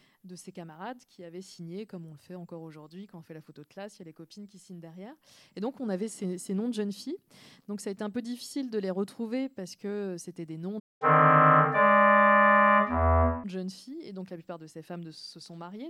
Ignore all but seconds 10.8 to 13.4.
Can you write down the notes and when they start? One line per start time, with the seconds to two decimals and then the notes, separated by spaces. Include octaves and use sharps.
11.03 D3 D#3 C4
11.73 G#3 D5
12.89 E2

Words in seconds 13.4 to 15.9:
de jeunes filles, et donc la plupart de ces femmes se sont mariées.